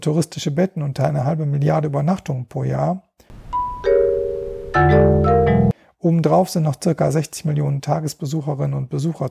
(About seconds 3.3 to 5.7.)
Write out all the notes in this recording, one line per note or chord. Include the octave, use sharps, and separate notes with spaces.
B5
G4 G#4 A#4 C#5
E2 D3 F4 F#5 E6 A6
G#3 G4 A4 D5
A#4 F5 E6
B2 E3 F#3 G#3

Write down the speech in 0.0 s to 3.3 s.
touristische Betten und eine halbe Milliarde Übernachtungen pro Jahr,